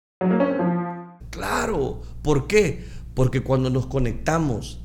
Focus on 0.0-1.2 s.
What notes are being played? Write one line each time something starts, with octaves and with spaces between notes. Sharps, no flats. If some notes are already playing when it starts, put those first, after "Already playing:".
F#3
A#3
C#4
C4
F3